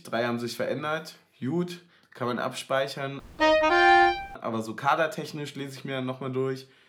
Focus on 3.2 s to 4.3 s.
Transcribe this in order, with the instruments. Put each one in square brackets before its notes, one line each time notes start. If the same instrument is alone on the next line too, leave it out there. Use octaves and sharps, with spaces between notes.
[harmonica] D#4 [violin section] D#5
[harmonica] D#4
[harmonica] F4 [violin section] G5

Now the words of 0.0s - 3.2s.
Drei haben sich verändert. Gut, kann man abspeichern.